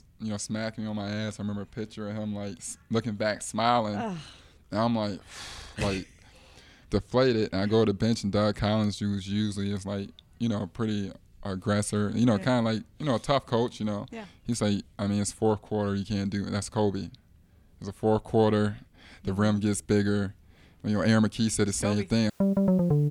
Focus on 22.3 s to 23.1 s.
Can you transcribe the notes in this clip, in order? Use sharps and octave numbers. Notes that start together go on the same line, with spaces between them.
G3
G3
F#3
F3
D3